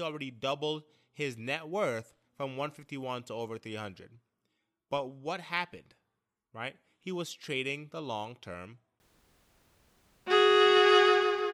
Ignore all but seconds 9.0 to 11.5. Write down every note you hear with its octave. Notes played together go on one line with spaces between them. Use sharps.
F#4 G#4